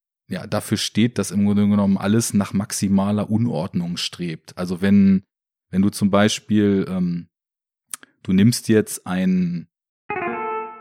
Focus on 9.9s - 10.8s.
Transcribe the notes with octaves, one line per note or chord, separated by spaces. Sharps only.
G#4
F#4
F4
A#3
A4